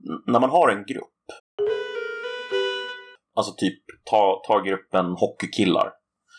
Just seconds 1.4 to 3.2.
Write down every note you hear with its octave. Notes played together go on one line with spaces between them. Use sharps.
G#4
A4 B4
A#4
B4
G4 B4